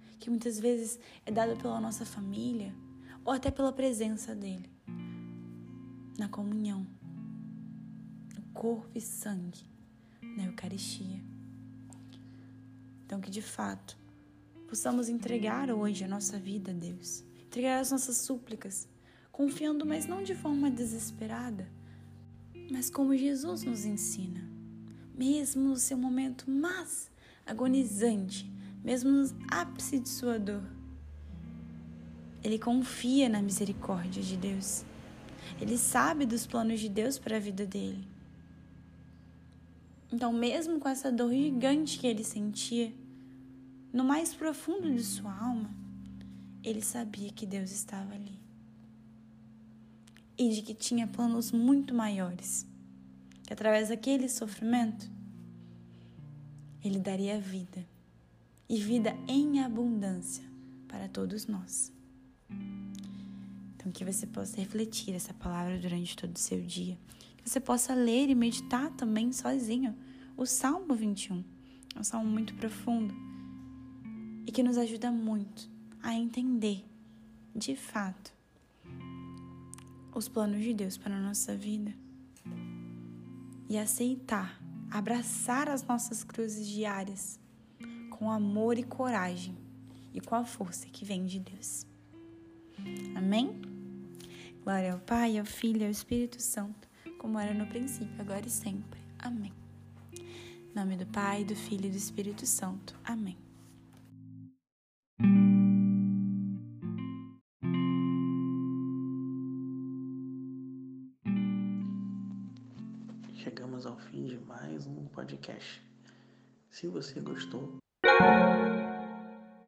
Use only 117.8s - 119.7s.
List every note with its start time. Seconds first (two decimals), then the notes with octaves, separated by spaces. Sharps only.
118.04 F#4 A#4 C5 G#5
118.20 F#3 A3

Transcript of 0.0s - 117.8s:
que muitas vezes é dado pela nossa família ou até pela presença dEle, na comunhão, no corpo e sangue, na Eucaristia. Então, que de fato possamos entregar hoje a nossa vida a Deus, entregar as nossas súplicas, confiando, mas não de forma desesperada mas como Jesus nos ensina, mesmo no seu momento mais agonizante, mesmo no ápice de sua dor, ele confia na misericórdia de Deus. Ele sabe dos planos de Deus para a vida dele. Então, mesmo com essa dor gigante que ele sentia, no mais profundo de sua alma, ele sabia que Deus estava ali e de que tinha planos muito maiores, que através daquele sofrimento ele daria vida e vida em abundância para todos nós. Então, que você possa refletir essa palavra durante todo o seu dia, que você possa ler e meditar também sozinho o Salmo 21. É um salmo muito profundo e que nos ajuda muito a entender, de fato, os planos de Deus para a nossa vida e aceitar, abraçar as nossas cruzes diárias com amor e coragem e com a força que vem de Deus. Amém? Glória ao Pai, ao Filho e ao Espírito Santo, como era no princípio, agora e sempre. Amém. Em nome do Pai, do Filho e do Espírito Santo. Amém. chegamos ao fim de mais um podcast. Se você gostou,